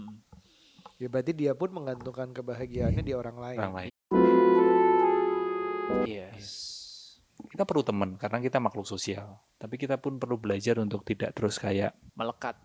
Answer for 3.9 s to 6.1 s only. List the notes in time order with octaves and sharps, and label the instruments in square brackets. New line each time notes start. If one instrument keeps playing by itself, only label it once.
[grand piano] F#3 A3 C4 F4 [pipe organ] B4
[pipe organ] A4
G#4
[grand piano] G3 B3 D#4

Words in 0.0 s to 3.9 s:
Hmm. Ya berarti dia pun menggantungkan kebahagiaannya di orang lain. orang lain.